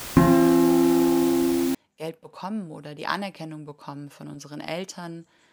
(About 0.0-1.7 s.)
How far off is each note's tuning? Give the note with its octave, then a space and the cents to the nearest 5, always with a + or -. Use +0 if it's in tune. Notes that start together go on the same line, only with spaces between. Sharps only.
F3 -40 C4 +25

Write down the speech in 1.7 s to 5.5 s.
Geld bekommen oder die Anerkennung bekommen von unseren Eltern